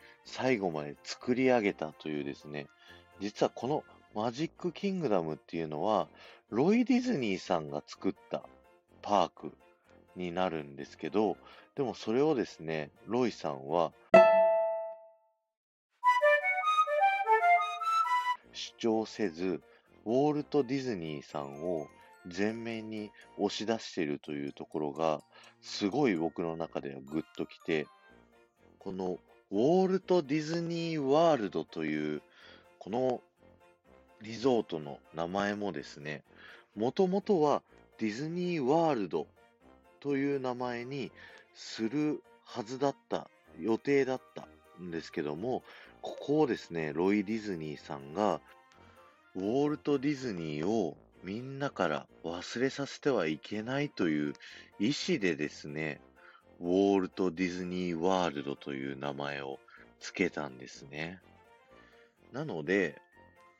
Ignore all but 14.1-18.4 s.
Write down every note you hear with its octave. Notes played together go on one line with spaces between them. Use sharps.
E5 A5
B5
D5
F#5
D#6
D5
G5
A4
F5
D#6
E6
B5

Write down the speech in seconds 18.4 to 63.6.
主張せず、ウォルト・ディズニーさんを前面に押し出しているというところが、すごい僕の中ではグッときて、このウォールト・ディズニー・ワールドという、このリゾートの名前もですね、もともとはディズニーワールドという名前にするはずだった、予定だったんですけども、ここをですね、ロイ・ディズニーさんが、ウォールト・ディズニーをみんなから忘れさせてはいけないという意思でですね、ウォールト・ディズニー・ワールドという名前を付けたんですね。なので、